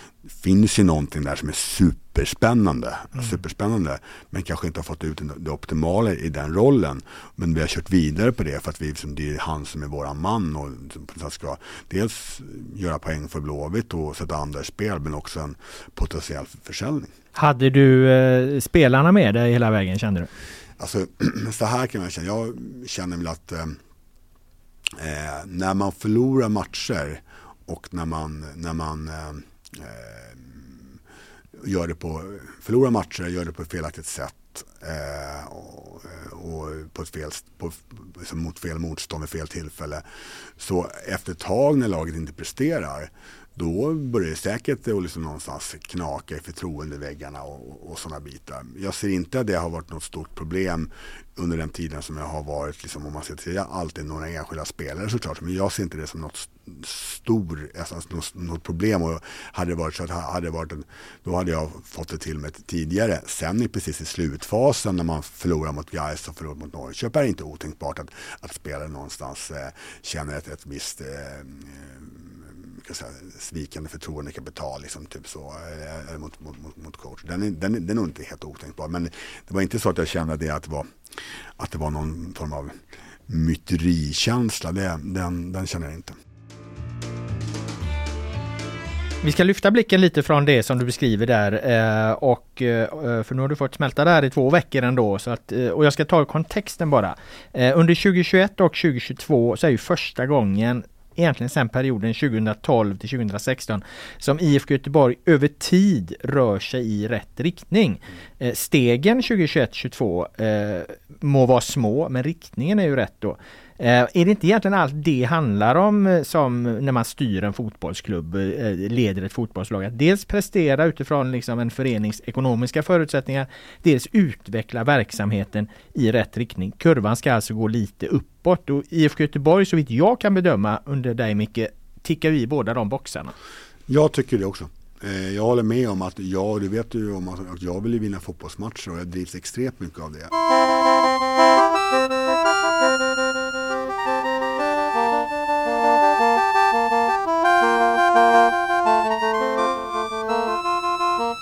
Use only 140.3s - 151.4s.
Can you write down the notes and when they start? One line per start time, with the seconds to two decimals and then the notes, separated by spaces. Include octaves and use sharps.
140.32 E4 C6
140.49 C4
140.68 E4
140.85 C4
141.03 C4
141.20 C4
141.38 E4
141.56 G4
141.74 G4 E6
141.92 C4
142.09 C4 E6
142.27 E4
142.45 G4 F6
142.63 E4
142.81 C4
142.99 C4
143.17 C4
143.34 C4
143.53 C4
143.70 G4
143.88 G4
143.98 A#5
144.06 C4 A5
144.23 C4 A#5
144.41 G4 A#5
144.58 D4 A5
144.77 G4
144.95 A#3
145.12 D4
145.30 D4
145.48 D4
145.66 A#3
145.83 D4
146.02 G4
146.19 A#3
146.36 G4
146.54 G4
146.72 A#3
146.91 A#3
147.08 G4
147.26 E4
147.43 F4 G5
147.62 A#3
147.80 F4
147.97 F4
148.15 A#3 G5
148.33 F4
148.51 F4
148.68 F4
148.86 A3 A5
149.04 A3
149.10 A#5
149.21 A3
149.33 C6
149.40 C4
149.57 F4 D6
149.75 A3
149.93 A3
150.10 A3
150.28 A#3 E6
150.47 F4
150.64 F4
150.82 F4
150.99 F4
151.18 A#3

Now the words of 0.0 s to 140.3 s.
finns ju någonting där som är superspännande, mm. superspännande men kanske inte har fått ut det optimala i den rollen. Men vi har kört vidare på det för att vi, liksom, det är han som är våran man och ska dels göra poäng för Blåvitt och sätta andra i spel men också en potentiell försäljning. Hade du eh, spelarna med dig hela vägen kände du? Alltså så här kan man känna. Jag känner väl att eh, eh, när man förlorar matcher och när man, när man eh Eh, gör det på, förlorar matcher, gör det på ett felaktigt sätt eh, och, och, på ett fel, på, liksom mot fel motstånd vid fel tillfälle. Så efter ett tag när laget inte presterar då börjar det säkert att liksom någonstans knaka i förtroendeväggarna och, och sådana bitar. Jag ser inte att det har varit något stort problem under den tiden som jag har varit, liksom, om man ser till alltid några enskilda spelare såklart, men jag ser inte det som något stor, alltså, något, något problem. Och hade det varit så att hade varit en, då hade jag fått det till mig tidigare. Sen är precis i slutfasen när man förlorar mot Gais och förlorar mot Norrköping är det inte otänkbart att, att spelare någonstans eh, känner ett, ett visst eh, svikande förtroendekapital liksom, typ så, eh, eller mot, mot, mot, mot coach. Den är, den, den är nog inte helt otänkbar. Men det var inte så att jag kände det att det var, att det var någon form av myterikänsla. Det, den, den känner jag inte. Vi ska lyfta blicken lite från det som du beskriver där eh, och eh, för nu har du fått smälta det här i två veckor ändå så att, och jag ska ta kontexten bara. Under 2021 och 2022 så är ju första gången egentligen sedan perioden 2012 till 2016 som IFK Göteborg över tid rör sig i rätt riktning. Eh, stegen 2021-22 eh, må vara små men riktningen är ju rätt då. Eh, är det inte egentligen allt det handlar om eh, som när man styr en fotbollsklubb, eh, leder ett fotbollslag? Att dels prestera utifrån liksom en förenings ekonomiska förutsättningar, dels utveckla verksamheten i rätt riktning. Kurvan ska alltså gå lite uppåt och IFK Göteborg så vitt jag kan bedöma under dig Micke tickar i båda de boxarna. Jag tycker det också. Eh, jag håller med om att, ja du vet ju om att jag vill vinna fotbollsmatcher och jag drivs extremt mycket av det.